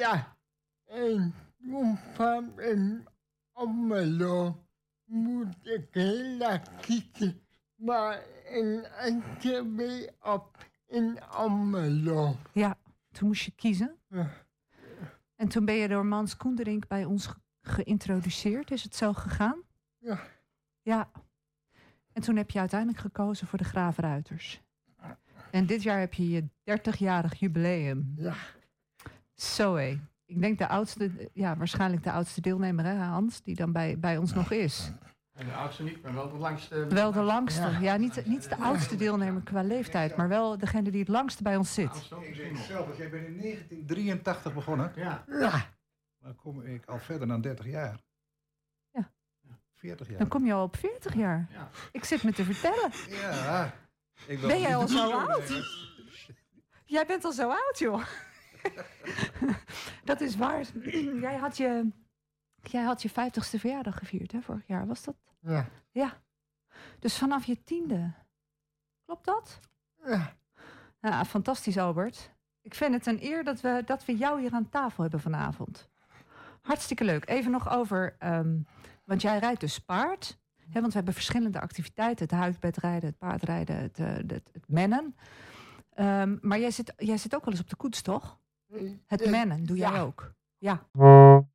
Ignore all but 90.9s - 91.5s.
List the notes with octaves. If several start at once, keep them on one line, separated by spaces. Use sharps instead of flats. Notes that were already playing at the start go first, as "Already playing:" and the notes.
C#3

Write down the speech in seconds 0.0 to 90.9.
ja. En kwam in Almelo, moet ik heel kiezen, maar in NTW op in Almelo. Ja, toen moest je kiezen. Ja. En toen ben je door Mans Koenderink bij ons ge- geïntroduceerd. Is het zo gegaan? Ja. Ja. En toen heb je uiteindelijk gekozen voor de Gravenruiters. En dit jaar heb je je 30-jarig jubileum. Ja. Zo hé. Ik denk de oudste, ja, waarschijnlijk de oudste deelnemer, hè, Hans, die dan bij, bij ons nog is. En de oudste niet, maar wel de langste. Wel de langste. Ja, niet, niet de oudste deelnemer qua leeftijd, maar wel degene die het langste bij ons zit. Ik denk zelf, als jij bent in 1983 begonnen, Ja. Ja, dan kom ik al verder dan 30 jaar. Ja. 40 jaar. Dan kom je al op 40 jaar. Ja. Ik zit me te vertellen. Ja. Ik Ben jij al zo oud? Jij bent al zo oud, joh. dat is waar. jij, had je, jij had je 50ste verjaardag gevierd, hè, vorig jaar, was dat? ja, Ja. Dus vanaf je tiende. Klopt dat? ja. Ja, fantastisch, Albert. Ik vind het een eer dat we, dat we jou hier aan tafel hebben vanavond. Hartstikke leuk. Even nog over, ehm, want jij rijdt dus paard. Hè, want we hebben verschillende activiteiten. Het huidbedrijden, het paardrijden, het, eh, het, het mennen. Ehm, maar jij zit, jij zit ook wel eens op de koets, toch? Het Ik- mennen doe jij ja. ook. Ja,